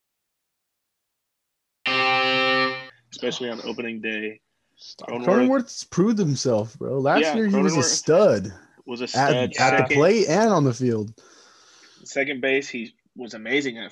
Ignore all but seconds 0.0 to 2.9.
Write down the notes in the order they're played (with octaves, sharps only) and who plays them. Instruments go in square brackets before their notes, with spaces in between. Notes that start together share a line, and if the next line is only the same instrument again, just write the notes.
[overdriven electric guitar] C4 G4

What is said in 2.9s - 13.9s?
especially on opening day. Stop. Cronenworth Cronenworth's proved himself, bro. Last Yeah, year he was a stud was a at, stud. at the plate and on the field. second base, he was amazing at